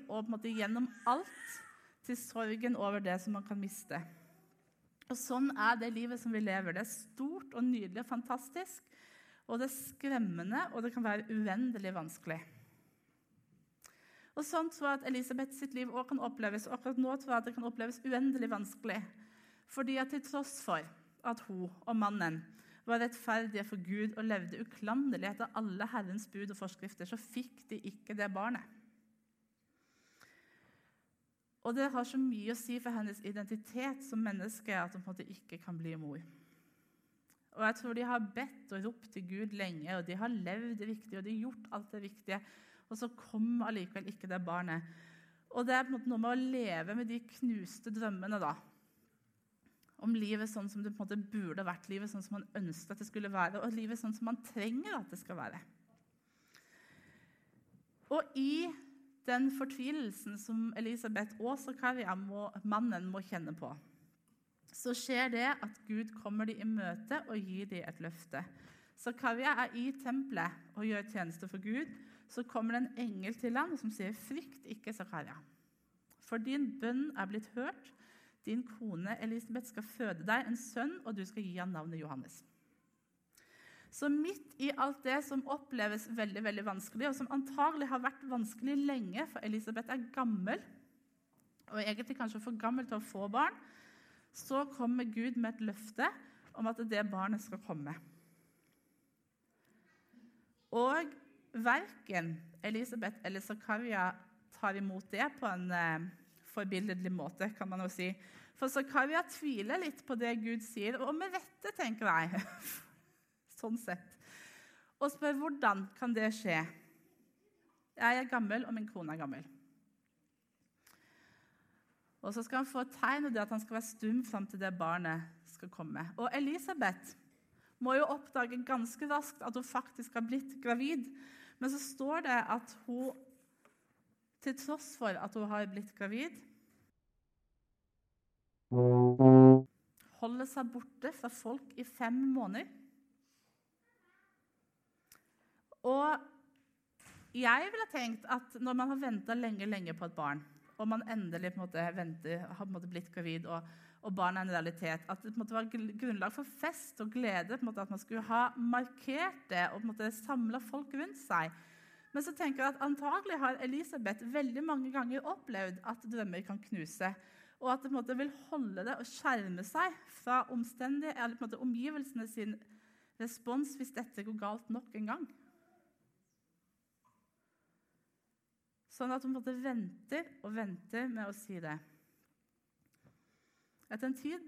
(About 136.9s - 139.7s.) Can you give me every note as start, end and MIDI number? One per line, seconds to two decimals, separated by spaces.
138.72 139.09 47
139.20 139.52 48